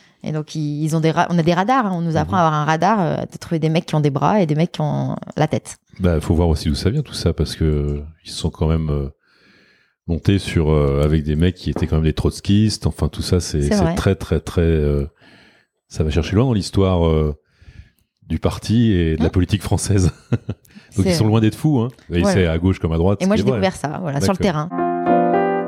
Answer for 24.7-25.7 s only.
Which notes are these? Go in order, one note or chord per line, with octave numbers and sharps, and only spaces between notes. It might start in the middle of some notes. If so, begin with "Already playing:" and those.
Already playing: F3 C4
F4
F3 B3 D4 F4
G4